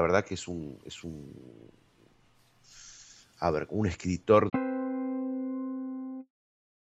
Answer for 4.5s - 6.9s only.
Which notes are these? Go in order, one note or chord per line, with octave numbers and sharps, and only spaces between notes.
C4 B4 C5